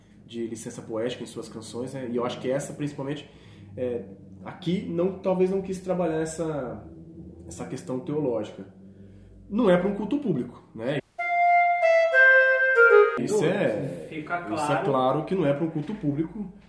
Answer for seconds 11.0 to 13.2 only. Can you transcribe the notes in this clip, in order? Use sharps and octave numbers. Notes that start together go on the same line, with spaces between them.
F5
E5
C5
A#4
G#4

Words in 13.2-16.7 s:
Isso é, Fica claro. isso é claro que não é para um culto público,